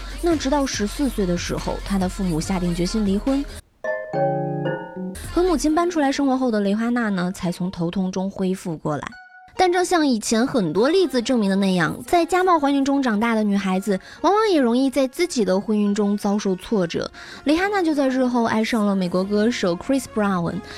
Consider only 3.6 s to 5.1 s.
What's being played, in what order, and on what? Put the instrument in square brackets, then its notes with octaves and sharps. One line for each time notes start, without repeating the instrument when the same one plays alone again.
[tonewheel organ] C5 [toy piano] D#5 A5
[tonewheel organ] D3 F3 G#4 [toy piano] C#5 G5
[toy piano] D#4 E4 C5
[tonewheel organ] F#3